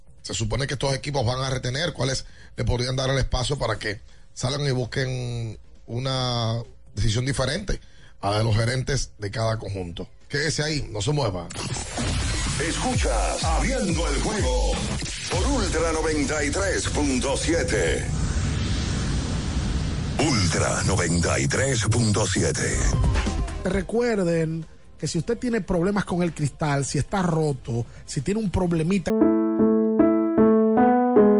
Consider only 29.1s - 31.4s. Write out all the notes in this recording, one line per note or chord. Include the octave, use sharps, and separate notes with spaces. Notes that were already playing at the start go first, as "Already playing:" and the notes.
Already playing: A3
E4
A3
E4
A3
B3
G#3